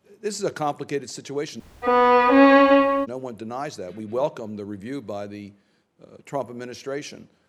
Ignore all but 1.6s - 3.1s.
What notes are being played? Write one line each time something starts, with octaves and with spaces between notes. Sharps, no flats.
B3
C#4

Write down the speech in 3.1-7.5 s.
No one denies that. We welcome the review by the uh, Trump administration.